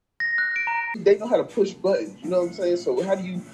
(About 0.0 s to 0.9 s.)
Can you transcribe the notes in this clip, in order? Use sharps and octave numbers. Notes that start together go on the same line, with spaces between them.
A#6
F#6
D7
A#5